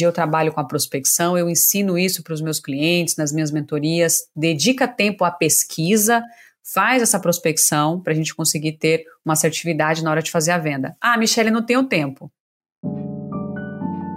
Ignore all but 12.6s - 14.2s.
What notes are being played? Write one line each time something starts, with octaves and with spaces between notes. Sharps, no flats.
F#2 D3 G#3
F#2 D3 G#3 D6
F#6
F#2 E3 A3 A5
A5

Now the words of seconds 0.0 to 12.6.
eu trabalho com a prospecção, eu ensino isso para os meus clientes, nas minhas mentorias. Dedica tempo à pesquisa, faz essa prospecção para a gente conseguir ter uma assertividade na hora de fazer a venda. Ah, Michele, não tenho tempo.